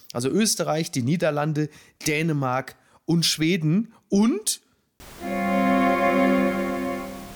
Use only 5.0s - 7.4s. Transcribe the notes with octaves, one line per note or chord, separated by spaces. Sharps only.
G3 C4 F4 C#5